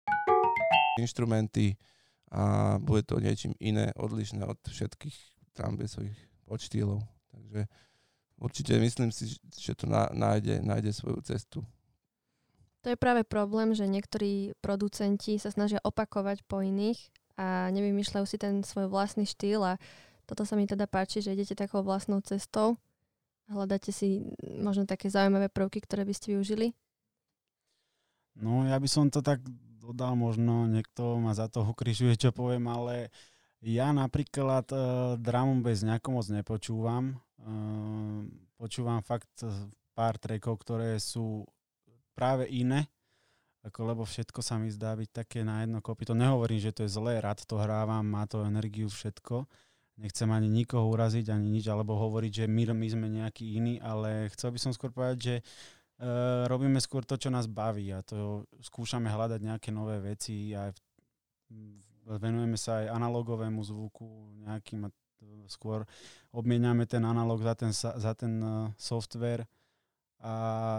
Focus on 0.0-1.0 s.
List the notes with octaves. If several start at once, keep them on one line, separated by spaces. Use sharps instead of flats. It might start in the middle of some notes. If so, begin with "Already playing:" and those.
G#5 F#6
F#4 G4 A4 F#5 G#5 D6
A#5
E5 C7
F#5 G5 A5 E7 F7 G7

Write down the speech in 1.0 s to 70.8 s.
inštrumenty a bude to niečím iné, odlišné od všetkých trambesových podštýlov. Takže určite myslím si, že to nájde, nájde svoju cestu. To je práve problém, že niektorí producenti sa snažia opakovať po iných a nevymýšľajú si ten svoj vlastný štýl a toto sa mi teda páči, že idete takou vlastnou cestou. Hľadáte si možno také zaujímavé prvky, ktoré by ste využili? No ja by som to tak dodal, možno niekto ma za toho križuje, čo poviem, ale ja napríklad uh, drum bass nejako moc nepočúvam. Uh, počúvam fakt pár trackov, ktoré sú práve iné, ako lebo všetko sa mi zdá byť také na jedno kopy. To nehovorím, že to je zlé, rád to hrávam, má to energiu, všetko. Nechcem ani nikoho uraziť, ani nič, alebo hovoriť, že my, my sme nejaký iný, ale chcel by som skôr povedať, že Uh, robíme skôr to, čo nás baví a to skúšame hľadať nejaké nové veci a venujeme sa aj analogovému zvuku nejakým skôr obmieniame ten analog za ten, za ten uh, software a